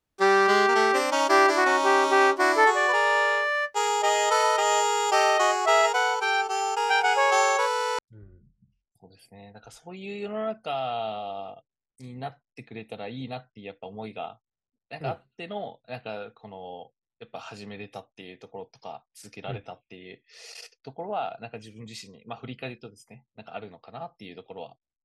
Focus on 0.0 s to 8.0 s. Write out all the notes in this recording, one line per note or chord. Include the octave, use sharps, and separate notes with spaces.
G3 G4
G#3
A#3
A3
C4 D4
C#4 D#4
D4 E4 G4
D4 E4
F#4
C#4 D#4
G4
G4
D4 E4 F#4
A4
F#4 G#4
D5
B4
G#4 A#4
G#4 A#4
G#4 A#4 D#5
A4 B4
G#4 A#4
G4 A4 D#5
F#4 G#4
G#4 A#4 E5
A#4
A4 B4 F#5
G4 A4 G5
G4 A4
G#4 A#4
G5
G#4 A#4 F#5
C#5
G4 A4
A4 B4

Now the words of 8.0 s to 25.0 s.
うん。そうですね。なんかそういう世の中になってくれたらいいなっていうやっぱ思いが、なんかあっての、なんかこの、やっぱ始めれたっていうところとか、続けられたっていうところは、なんか自分自身に、まあ振り返るとですね、なんかあるのかなっていうところは